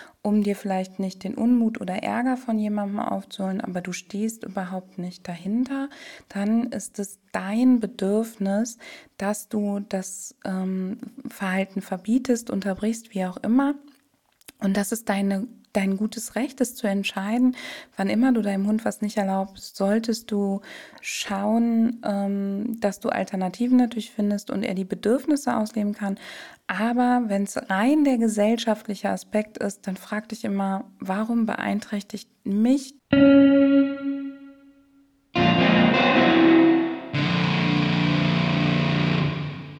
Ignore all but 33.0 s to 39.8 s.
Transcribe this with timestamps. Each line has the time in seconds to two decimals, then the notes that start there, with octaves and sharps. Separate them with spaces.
33.13 C#4
35.36 F2 A#2 F4
35.58 F3 G#3 A#3 C4
35.94 F#3 B3 C5
36.15 C4 E4 F#4
37.14 F2 D3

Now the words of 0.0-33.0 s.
um dir vielleicht nicht den Unmut oder Ärger von jemandem aufzuholen, aber du stehst überhaupt nicht dahinter, dann ist es dein Bedürfnis, dass du das ähm, Verhalten verbietest, unterbrichst, wie auch immer. Und das ist deine dein gutes Recht, es zu entscheiden. Wann immer du deinem Hund was nicht erlaubst, solltest du schauen, ähm, dass du Alternativen natürlich findest und er die Bedürfnisse ausleben kann. Aber wenn es rein der gesellschaftliche Aspekt ist, dann frag dich immer, warum beeinträchtigt mich